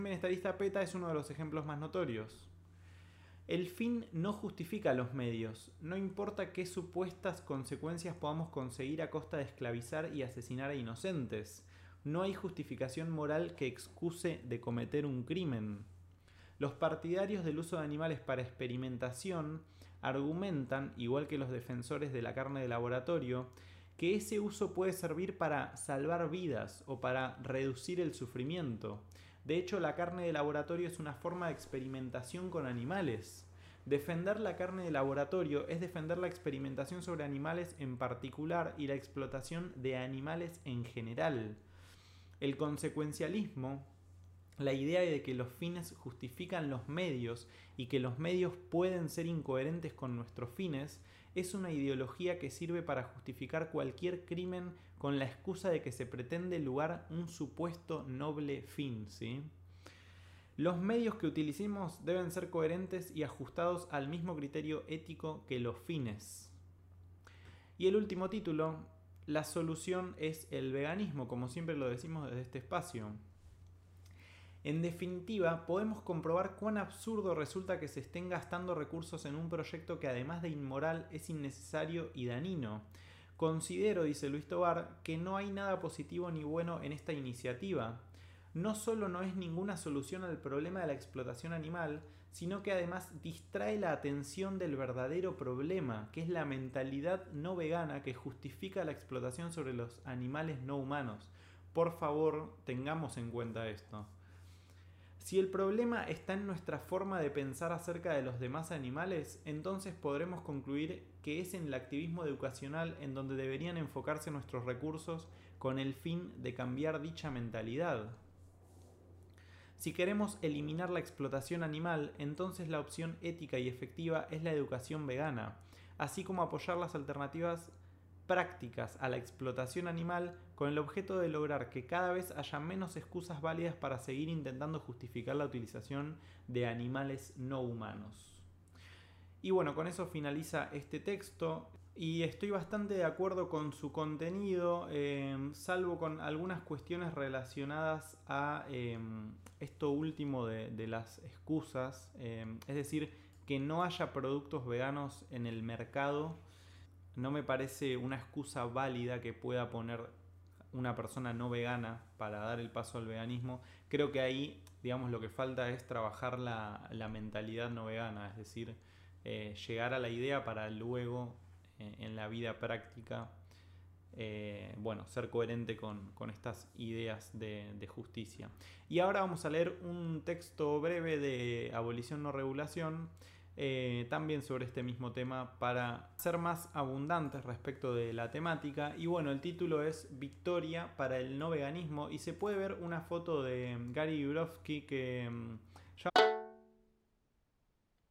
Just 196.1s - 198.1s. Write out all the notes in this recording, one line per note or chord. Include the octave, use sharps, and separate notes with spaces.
A3 F#4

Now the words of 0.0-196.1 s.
bienestarista PETA es uno de los ejemplos más notorios. El fin no justifica los medios, no importa qué supuestas consecuencias podamos conseguir a costa de esclavizar y asesinar a inocentes no hay justificación moral que excuse de cometer un crimen. Los partidarios del uso de animales para experimentación argumentan, igual que los defensores de la carne de laboratorio, que ese uso puede servir para salvar vidas o para reducir el sufrimiento. De hecho, la carne de laboratorio es una forma de experimentación con animales. Defender la carne de laboratorio es defender la experimentación sobre animales en particular y la explotación de animales en general. El consecuencialismo, la idea de que los fines justifican los medios y que los medios pueden ser incoherentes con nuestros fines, es una ideología que sirve para justificar cualquier crimen con la excusa de que se pretende lugar un supuesto noble fin, ¿sí? Los medios que utilicemos deben ser coherentes y ajustados al mismo criterio ético que los fines. Y el último título, la solución es el veganismo, como siempre lo decimos desde este espacio. En definitiva, podemos comprobar cuán absurdo resulta que se estén gastando recursos en un proyecto que además de inmoral es innecesario y danino. Considero, dice Luis Tobar, que no hay nada positivo ni bueno en esta iniciativa no solo no es ninguna solución al problema de la explotación animal, sino que además distrae la atención del verdadero problema, que es la mentalidad no vegana que justifica la explotación sobre los animales no humanos. Por favor, tengamos en cuenta esto. Si el problema está en nuestra forma de pensar acerca de los demás animales, entonces podremos concluir que es en el activismo educacional en donde deberían enfocarse nuestros recursos con el fin de cambiar dicha mentalidad. Si queremos eliminar la explotación animal, entonces la opción ética y efectiva es la educación vegana, así como apoyar las alternativas prácticas a la explotación animal con el objeto de lograr que cada vez haya menos excusas válidas para seguir intentando justificar la utilización de animales no humanos. Y bueno, con eso finaliza este texto y estoy bastante de acuerdo con su contenido, em, salvo con algunas cuestiones relacionadas a em, esto último de, las excusas, em, es decir, que no haya productos veganos en el mercado, no me parece una excusa válida que pueda poner una persona no vegana para dar el paso al veganismo. Creo que ahí, digamos, lo que falta es trabajar la, mentalidad no vegana, es decir, eh, llegar a la idea para luego en la vida práctica, eh, bueno, ser coherente con, estas ideas de, justicia. Y ahora vamos a leer un texto breve de abolición no regulación, eh, también sobre este mismo tema para ser más abundantes respecto de la temática. Y bueno, el título es Victoria para el no veganismo y se puede ver una foto de Gary Yurovsky que mm, ya